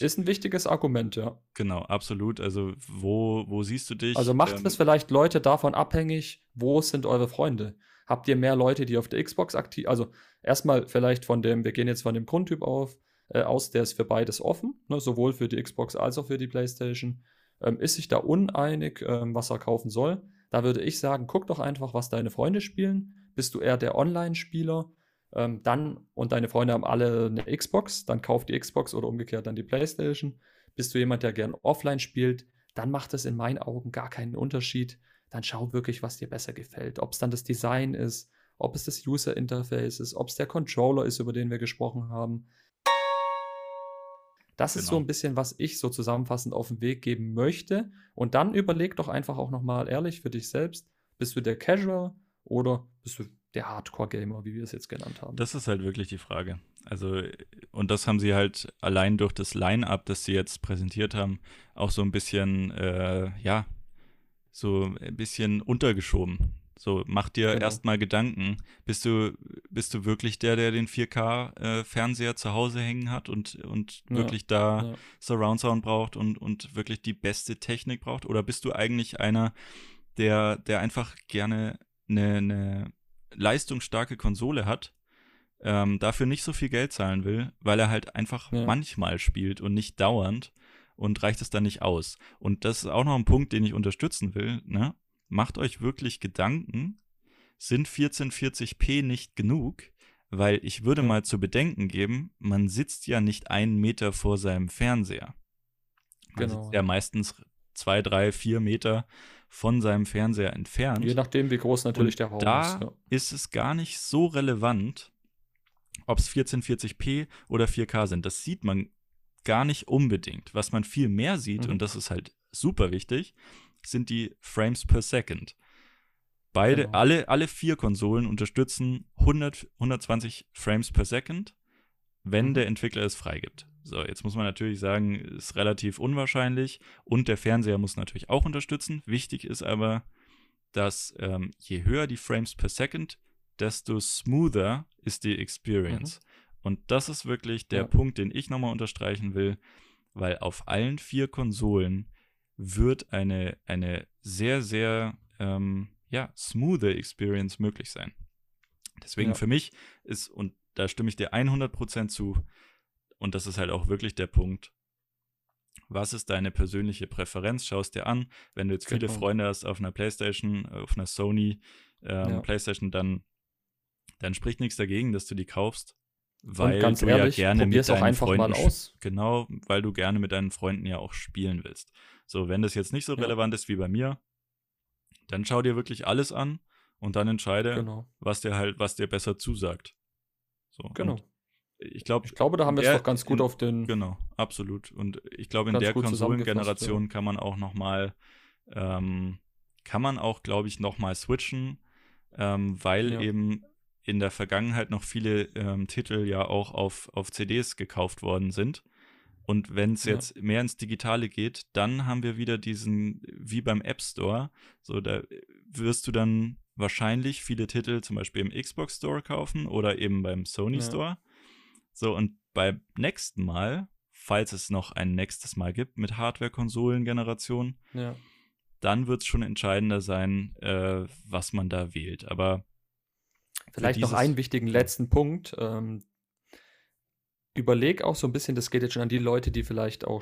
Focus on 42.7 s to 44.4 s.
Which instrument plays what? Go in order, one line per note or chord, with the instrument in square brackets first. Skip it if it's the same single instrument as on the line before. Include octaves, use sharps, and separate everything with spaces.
[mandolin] C#5 A#5